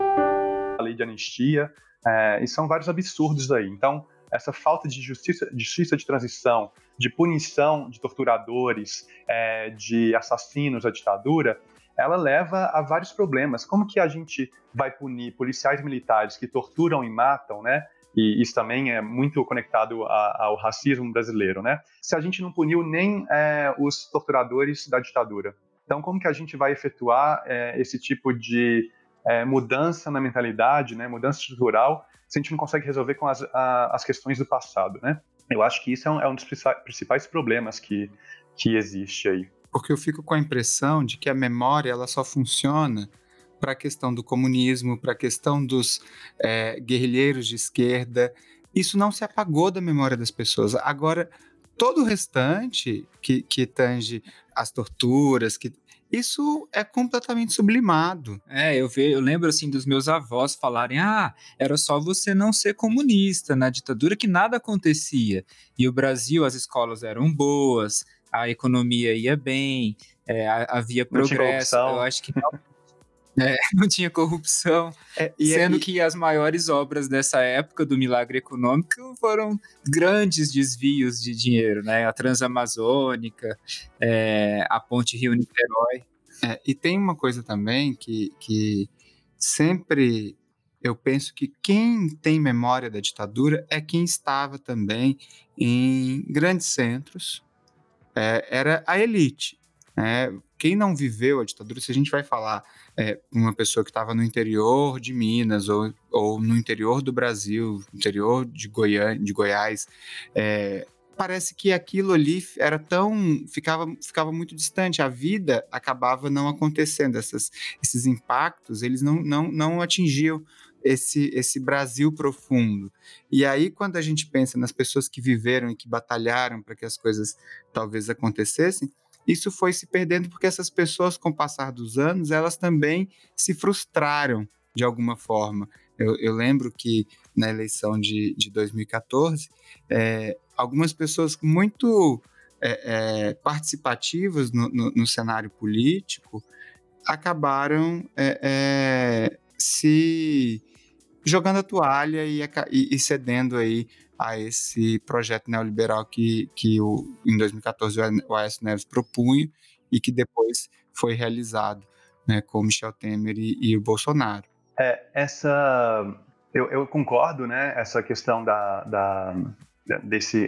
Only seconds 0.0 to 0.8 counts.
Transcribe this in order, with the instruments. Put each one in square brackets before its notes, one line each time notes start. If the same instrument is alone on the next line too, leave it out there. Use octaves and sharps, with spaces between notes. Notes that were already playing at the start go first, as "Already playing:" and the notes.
Already playing: [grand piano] G4
D4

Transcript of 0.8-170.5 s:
lei de anistia, é, e são vários absurdos aí. Então, essa falta de justiça, justiça de transição, de punição de torturadores, é, de assassinos à ditadura, ela leva a vários problemas. Como que a gente vai punir policiais militares que torturam e matam, né? E isso também é muito conectado a, ao racismo brasileiro, né? Se a gente não puniu nem é, os torturadores da ditadura, então como que a gente vai efetuar é, esse tipo de é, mudança na mentalidade, né? Mudança estrutural, se a gente não consegue resolver com as, a, as questões do passado, né? Eu acho que isso é um, é um dos principais problemas que, que existe aí. Porque eu fico com a impressão de que a memória ela só funciona para a questão do comunismo, para a questão dos é, guerrilheiros de esquerda. Isso não se apagou da memória das pessoas. Agora, todo o restante que, que tange as torturas, que isso é completamente sublimado. É, eu, ve, eu lembro assim dos meus avós falarem: ah, era só você não ser comunista na ditadura que nada acontecia. E o Brasil, as escolas eram boas, a economia ia bem, é, havia progresso. Eu acho que não, é, não tinha corrupção. É, sendo e, que as maiores obras dessa época do milagre econômico foram grandes desvios de dinheiro, né? A Transamazônica, é, a Ponte Rio-Niterói. É, e tem uma coisa também que, que sempre eu penso que quem tem memória da ditadura é quem estava também em grandes centros, é, era a elite. Né? quem não viveu a ditadura, se a gente vai falar é, uma pessoa que estava no interior de Minas ou, ou no interior do Brasil, interior de, Goiânia, de Goiás, é, parece que aquilo ali era tão ficava, ficava muito distante a vida acabava não acontecendo essas, esses impactos eles não, não, não atingiam esse, esse Brasil profundo. E aí, quando a gente pensa nas pessoas que viveram e que batalharam para que as coisas talvez acontecessem, isso foi se perdendo porque essas pessoas, com o passar dos anos, elas também se frustraram de alguma forma. Eu, eu lembro que na eleição de, de 2014, é, algumas pessoas muito é, é, participativas no, no, no, cenário político acabaram é, é, se jogando a toalha e, e, cedendo aí a esse projeto neoliberal que, que o, em 2014 o Aécio Neves propunha e que depois foi realizado né, com Michel Temer e, e o Bolsonaro. É, essa eu, eu, concordo, né? Essa questão da, da, desse,